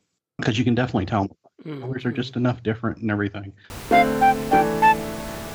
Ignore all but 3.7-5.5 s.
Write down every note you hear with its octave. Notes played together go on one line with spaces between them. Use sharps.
D3 A3 C4 F5
G5
E3 A3 D4 G5
A5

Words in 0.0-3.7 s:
because you can definitely tell Mm-hmm. colors are just enough different and everything.